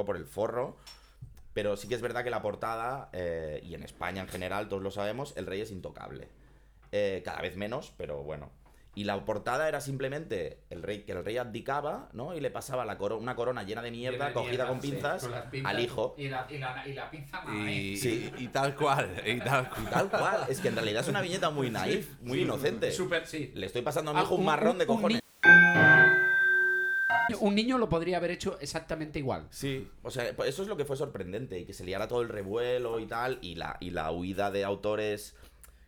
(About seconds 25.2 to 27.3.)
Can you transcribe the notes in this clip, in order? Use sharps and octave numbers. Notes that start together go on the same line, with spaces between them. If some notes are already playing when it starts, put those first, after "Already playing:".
F3 G#5 G6 C#7
B1 C3 D#3
F#3 G6 B6
F5 A#5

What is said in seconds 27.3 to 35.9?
niño, un niño lo podría haber hecho exactamente igual. Sí, o sea, pues eso es lo que fue sorprendente y que se liara todo el revuelo y tal, y la, y la huida de autores,